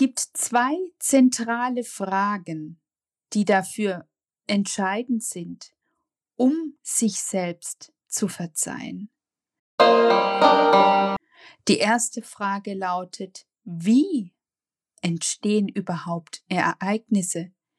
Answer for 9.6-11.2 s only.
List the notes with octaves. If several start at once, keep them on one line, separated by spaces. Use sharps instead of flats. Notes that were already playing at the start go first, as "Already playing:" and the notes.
A#3 F4 C5 D#5
G3
D4 G4 A#4 D#5
G3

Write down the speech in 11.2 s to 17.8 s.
Die erste Frage lautet, wie entstehen überhaupt Ereignisse,